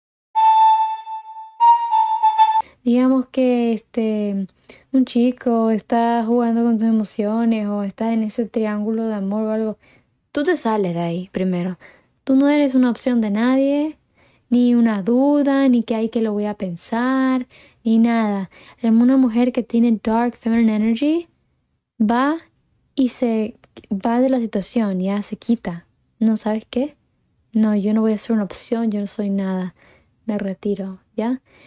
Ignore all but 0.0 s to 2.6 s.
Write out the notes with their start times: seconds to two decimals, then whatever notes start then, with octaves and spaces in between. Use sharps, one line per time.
0.36 A5
1.61 A#5
1.91 A5
2.23 A5
2.38 A5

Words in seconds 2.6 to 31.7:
Digamos que este un chico está jugando con tus emociones o está en ese triángulo de amor o algo, tú te sales de ahí primero. Tú no eres una opción de nadie, ni una duda, ni que hay que lo voy a pensar, ni nada. Una mujer que tiene dark feminine energy va y se va de la situación, ya se quita. ¿No sabes qué? No, yo no voy a ser una opción, yo no soy nada, me retiro, ¿ya?